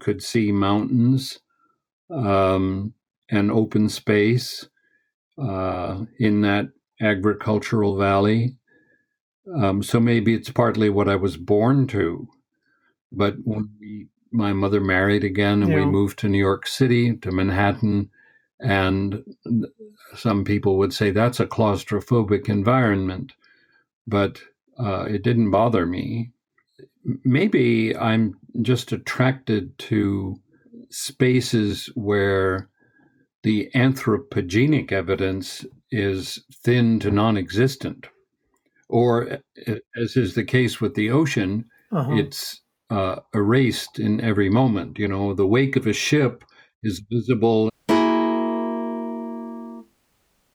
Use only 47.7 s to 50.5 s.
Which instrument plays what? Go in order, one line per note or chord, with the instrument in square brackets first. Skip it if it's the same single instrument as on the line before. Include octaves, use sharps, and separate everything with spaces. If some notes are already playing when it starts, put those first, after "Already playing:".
[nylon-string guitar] A#3 E4 F#4 G#4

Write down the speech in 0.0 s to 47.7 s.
could see mountains um, and open space uh, in that agricultural valley. Um, so maybe it's partly what I was born to. But when we, my mother married again and yeah. we moved to New York City, to Manhattan, and some people would say that's a claustrophobic environment, but uh, it didn't bother me maybe I'm just attracted to spaces where the anthropogenic evidence is thin to non existent. Or, as is the case with the ocean, uh-huh. it's uh, erased in every moment. You know, the wake of a ship is visible